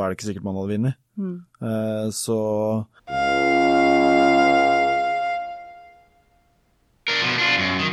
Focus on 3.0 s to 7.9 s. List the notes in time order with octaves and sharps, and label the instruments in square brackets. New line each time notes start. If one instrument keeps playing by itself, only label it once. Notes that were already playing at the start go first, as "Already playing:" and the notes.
[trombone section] C#2 [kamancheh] F5
[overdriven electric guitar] D4 A#4
B2 F3
D4 F4
F#2
D#3